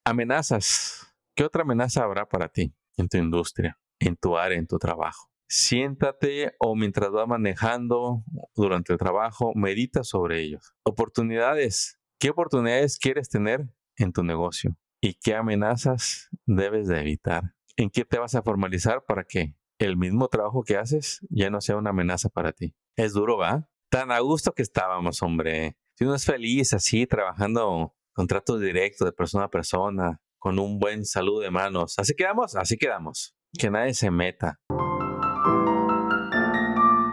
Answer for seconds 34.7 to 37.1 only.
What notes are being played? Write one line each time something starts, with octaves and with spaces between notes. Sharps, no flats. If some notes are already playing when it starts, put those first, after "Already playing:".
Already playing: F1 F2 D3 G3
C6
E6
E6
D6
A1 A2 E3 G3 C6
A#5
E6
F6
A#1 A#2 A3 A6
A#6
D6